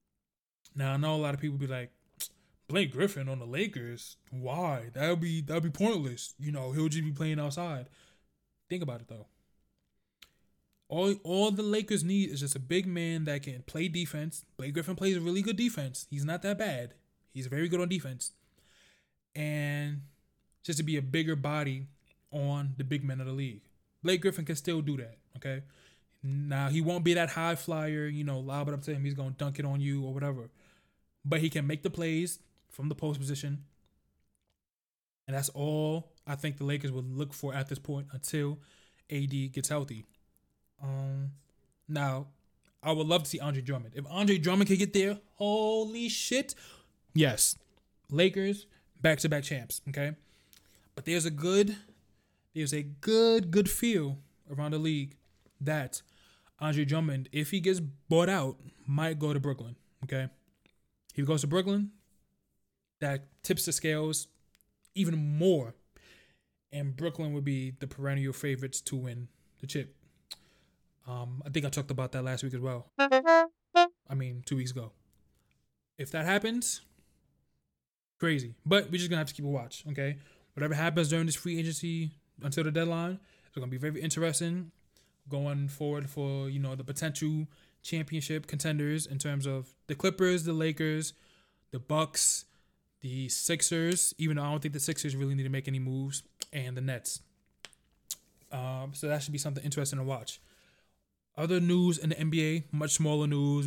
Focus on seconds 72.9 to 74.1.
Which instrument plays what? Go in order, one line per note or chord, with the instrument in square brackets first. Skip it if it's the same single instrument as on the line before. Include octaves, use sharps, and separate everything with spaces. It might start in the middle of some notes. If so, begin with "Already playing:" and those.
[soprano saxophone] C#4
C4
E4
F4